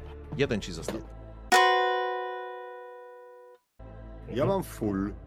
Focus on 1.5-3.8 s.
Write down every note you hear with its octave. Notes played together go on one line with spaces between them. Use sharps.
F#4 B4 C5